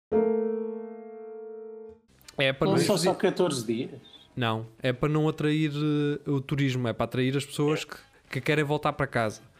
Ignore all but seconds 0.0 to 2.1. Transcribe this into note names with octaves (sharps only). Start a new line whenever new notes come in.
A3 A#3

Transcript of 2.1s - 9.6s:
É para Não não são só 14 dias. Não, é para não atrair eh, o turismo, é para atrair as pessoas que, que querem voltar para casa.